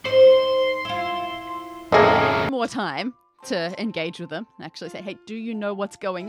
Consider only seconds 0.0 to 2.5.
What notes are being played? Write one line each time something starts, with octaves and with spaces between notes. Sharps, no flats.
D#4 C5 C6
E4 F4
F2 A2 C#3 A#3 G#4 D#5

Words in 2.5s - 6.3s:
more time to engage with them and actually say, "Hey, do you know what's going